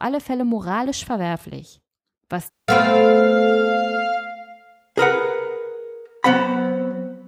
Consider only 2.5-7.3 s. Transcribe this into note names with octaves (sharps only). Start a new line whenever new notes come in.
A3 B3 C4 F5
G#4 A#4 B4 F#5
F#3 B3 C4 F#5 B5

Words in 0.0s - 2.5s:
alle Fälle moralisch verwerflich, was